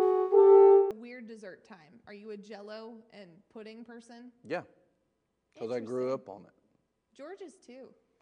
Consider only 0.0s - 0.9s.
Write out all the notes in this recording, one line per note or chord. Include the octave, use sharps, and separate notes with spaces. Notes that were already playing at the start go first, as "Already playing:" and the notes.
Already playing: F#4 G#4
G4 A4